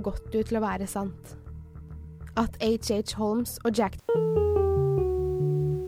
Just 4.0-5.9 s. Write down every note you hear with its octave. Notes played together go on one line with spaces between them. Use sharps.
A#4
E3 A4
E2 G#4
E2 G4
C#3
D2 F#4
D3
D3
D2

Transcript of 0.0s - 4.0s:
godt ut til å være sant. At HH Holmes og Jack